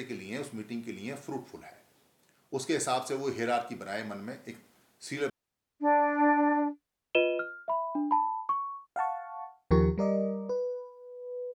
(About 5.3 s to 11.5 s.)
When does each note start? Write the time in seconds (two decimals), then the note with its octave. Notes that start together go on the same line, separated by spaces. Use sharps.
5.81 D4
7.15 F4 B4 D#5 D#7 E7 G7
7.39 F6
7.68 E5 B5
7.95 D4
8.11 A5 B5
8.49 C#6
8.96 F5 F#5 A5 C#6
9.71 D#2 D#3 F3 G4 A#4 C#6
9.98 G3 A#4 D5 D#5
10.49 B4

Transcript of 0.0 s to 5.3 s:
के लिए, उस मीटिंग के लिए फ्रूटफुल है। उसके हिसाब से वो हेरार की बनाए मन में, एक सीरियल